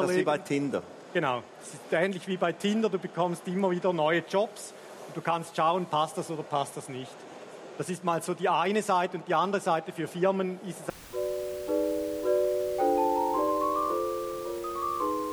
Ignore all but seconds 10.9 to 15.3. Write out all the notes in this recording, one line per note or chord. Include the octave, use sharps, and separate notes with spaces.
F#4 B4 D5
D#4 G#4 B4 D5
F#4 B4 D5
D4 F4 A4 C5 G5
A5
A#5
D#4 G4 B4 D5 C6
C6
C#6
D6
F4 A4 C5
F4 A#4 C#5
D#6
C#6
D6
D#4 G#4 B4 C6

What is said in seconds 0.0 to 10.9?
Das ist wie bei Tinder. Genau. Es ist ähnlich wie bei Tinder. Du bekommst immer wieder neue Jobs. Und du kannst schauen, passt das oder passt das nicht. Das ist mal so die eine Seite und die andere Seite für Firmen ist es